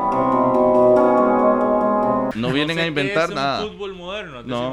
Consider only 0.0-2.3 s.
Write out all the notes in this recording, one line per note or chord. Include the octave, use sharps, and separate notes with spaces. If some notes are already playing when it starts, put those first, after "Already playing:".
Already playing: E3 G3 B3 C#4
C3
B2
B2
B2
B2 C#4 D#4
G#3
G#3
G#3
G#3
C3